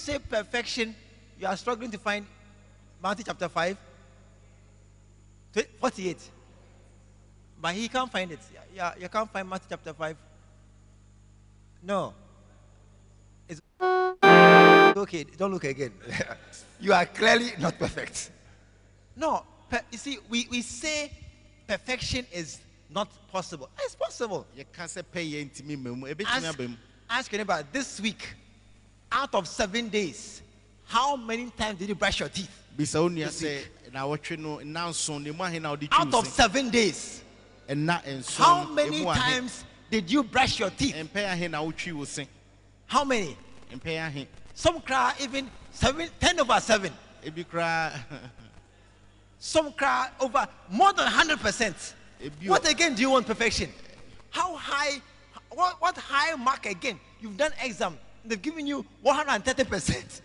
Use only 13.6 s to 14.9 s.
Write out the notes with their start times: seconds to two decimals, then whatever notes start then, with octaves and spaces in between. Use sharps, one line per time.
13.81 F#4
14.23 D#3 F3 A3 G4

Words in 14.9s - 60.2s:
okay. Don't look again. you are clearly not perfect. No. Per- you see, we, we say perfection is not possible. Ah, it's possible. yɛka sɛ pɛ yɛ ntumi ma mu ɛbɛtumi Ask, aba mu ask your neighbor this week, out of seven days, how many times did you brush your teeth? bisa wo nua This sɛ na wɔtwe no nna nson ne mu ahe na wode Out of twiw se seven days, ɛna nson how many times did you brush your teeth? Mpɛ ahe na wotwi wo se How many? Some cry even seven, 10 over 7. ebi koraa Some cry over more than 100%. What again do you want perfection? How high, what, what high mark again? You've done exam. They've given you 130%.